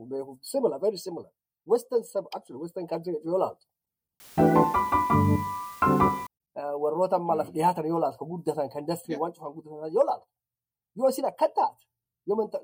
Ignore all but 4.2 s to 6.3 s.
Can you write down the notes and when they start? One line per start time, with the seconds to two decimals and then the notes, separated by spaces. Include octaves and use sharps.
4.37 E3 A3 D4 F#4 B4 E5 G5
4.55 A5 C6
4.74 B5 D6
4.92 B5 D6
5.10 G2 D3 A3 B5 D6
5.82 D3 G3 C4 F#4 A4 C6 E6
6.00 B5 D6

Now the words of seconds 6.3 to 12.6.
warroota amma lafa dhiyaatan yoo laaltu guddatan kan dastrii waan cufan guddatan yoo laaltu yoo isin akka taate yoo